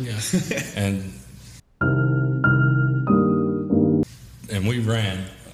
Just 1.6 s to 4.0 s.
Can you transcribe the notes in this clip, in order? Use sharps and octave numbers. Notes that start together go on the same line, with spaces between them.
C2 C3 D#3 F6
C2 C3 D#3 F6
G2 D#3 G3 A#3 D#6
G2 D#3 G3 A#3